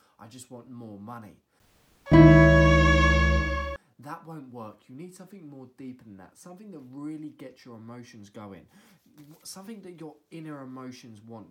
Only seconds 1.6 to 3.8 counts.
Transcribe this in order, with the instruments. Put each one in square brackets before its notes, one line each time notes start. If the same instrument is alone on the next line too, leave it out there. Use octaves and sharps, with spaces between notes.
[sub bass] C#2 [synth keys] D#3 [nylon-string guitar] D#4 E4 [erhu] C#5